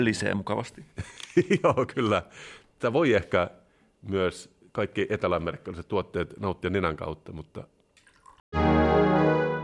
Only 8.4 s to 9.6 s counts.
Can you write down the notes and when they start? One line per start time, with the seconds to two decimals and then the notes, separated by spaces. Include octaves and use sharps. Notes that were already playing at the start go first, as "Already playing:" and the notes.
8.52 D#2 D#3 F#3 G#4
8.83 G#4
9.15 B4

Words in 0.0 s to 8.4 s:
Pölisee mukavasti. Joo, kyllä. Tämä voi ehkä myös kaikki eteläamerikkalaiset tuotteet nauttia nenän kautta, mutta